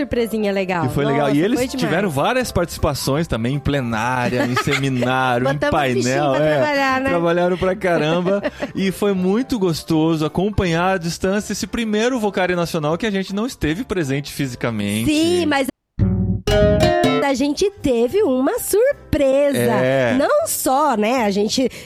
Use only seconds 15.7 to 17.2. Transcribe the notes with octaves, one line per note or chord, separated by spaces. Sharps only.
A#1 G2 F#3
F#1 G#3 G#4
B1 E2 G2
D#4 F4
D3 C4